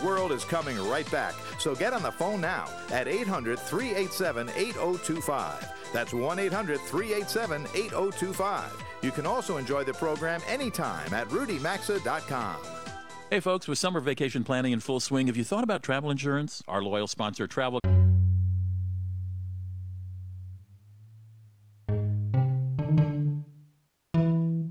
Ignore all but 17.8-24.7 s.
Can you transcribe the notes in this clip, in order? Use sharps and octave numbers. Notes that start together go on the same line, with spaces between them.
F#2
G#2
G2
G#2
A2
G#2
G#2
C3
D3
D#3
D3
E3